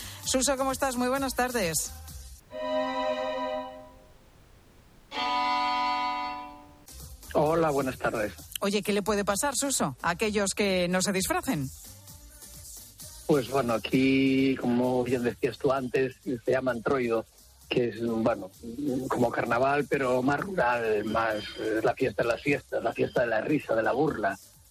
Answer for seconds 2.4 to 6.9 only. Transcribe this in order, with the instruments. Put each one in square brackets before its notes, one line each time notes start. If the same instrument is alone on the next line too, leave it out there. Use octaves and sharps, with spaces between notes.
[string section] C4 C5 D#5 G5 B5
[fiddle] B3 D4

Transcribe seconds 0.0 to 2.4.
Suso, ¿cómo estás? Muy buenas tardes.